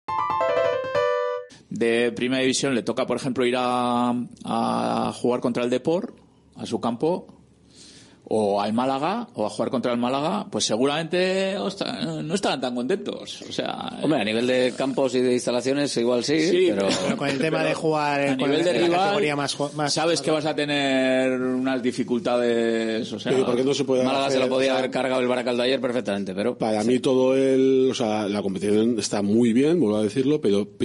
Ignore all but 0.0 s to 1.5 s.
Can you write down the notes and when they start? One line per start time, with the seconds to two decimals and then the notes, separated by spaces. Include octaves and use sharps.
0.08 A5 C6
0.18 B5 D6
0.30 A5 C6
0.40 C5 E5
0.49 B4 D5
0.56 C5 E5
0.64 B4 D5
0.73 C5
0.84 C5
0.95 B4 D5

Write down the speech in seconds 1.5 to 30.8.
de primera división le toca, por ejemplo, ir a, a jugar contra el Deport, a su campo, o al Málaga, o a jugar contra el Málaga, pues seguramente ostras, no estarán tan contentos. O sea, Hombre, a nivel de campos y de instalaciones igual sí, Sí, pero... Pero con el tema Pero de jugar a nivel de la rival, categoría más, sabes que vas a tener unas dificultades, o sea, Pero ¿por qué no se puede Málaga se lo podía o sea, haber cargado el Baracaldo ayer perfectamente, pero... Para mí todo el, o sea, la competición está muy bien, vuelvo a decirlo, pero